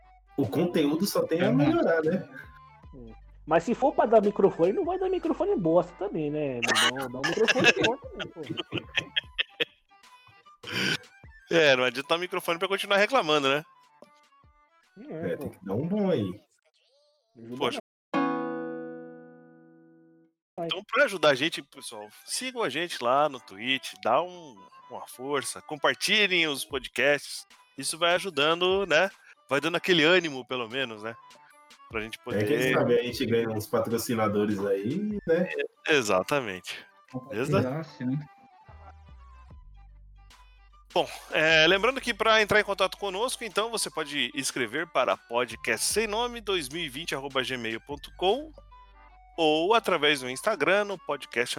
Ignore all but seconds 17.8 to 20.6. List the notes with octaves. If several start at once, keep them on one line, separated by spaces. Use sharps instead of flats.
E3 B3 C#4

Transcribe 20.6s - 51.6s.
nós. então pra ajudar a gente, pessoal, sigam a gente lá no Twitch, dá um- uma força, compartilhem os podcasts. Isso vai ajudando, né? Vai dando aquele ânimo, pelo menos, né? Pra gente É, quem poder. sabe a gente ganha uns patrocinadores aí, né? Exatamente. Beleza? Compartilhasse, né? Bom, é, lembrando que para entrar em contato conosco, então você pode escrever para podcast sem nome 2020@gmail.com ou através do Instagram no podcast